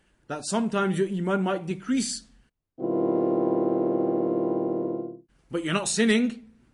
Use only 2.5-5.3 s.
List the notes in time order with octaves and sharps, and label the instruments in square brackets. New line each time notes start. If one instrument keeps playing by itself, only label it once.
[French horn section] B2 D#3 G3 C4 E4 F4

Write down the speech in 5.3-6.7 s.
but you're not sinning.